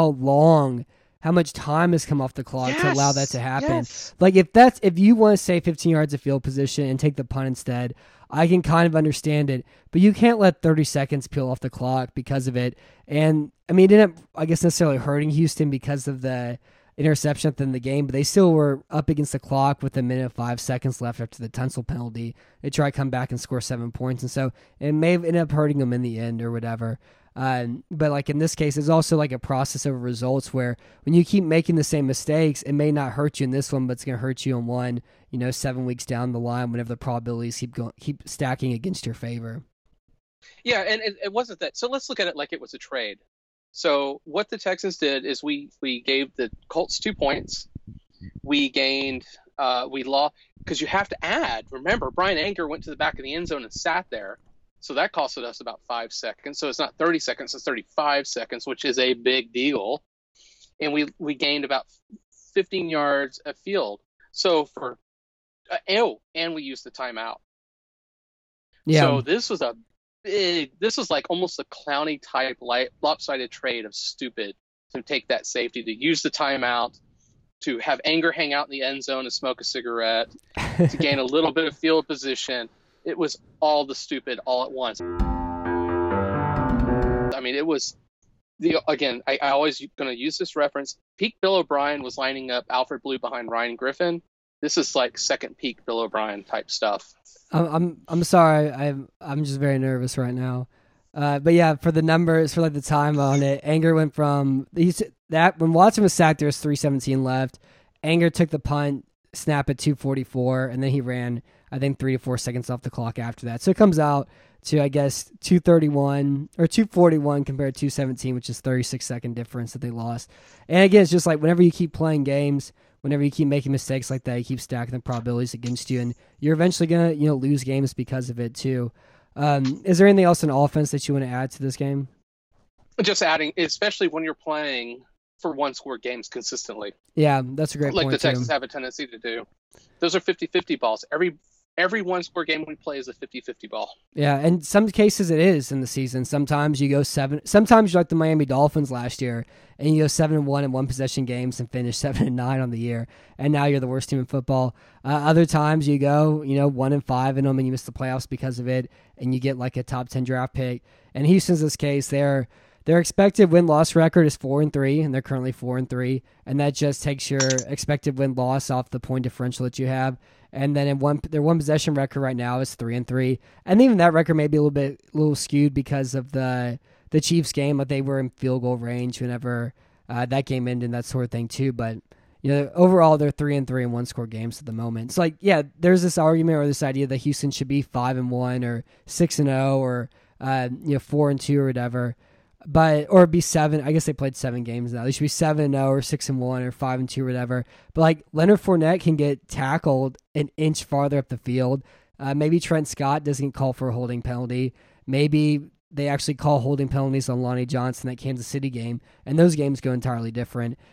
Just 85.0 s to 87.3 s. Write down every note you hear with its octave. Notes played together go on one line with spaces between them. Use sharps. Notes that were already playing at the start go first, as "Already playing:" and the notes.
Already playing: F2
C4
F2
F2
G2
D3
C3 D4
B3
C4
B2
C4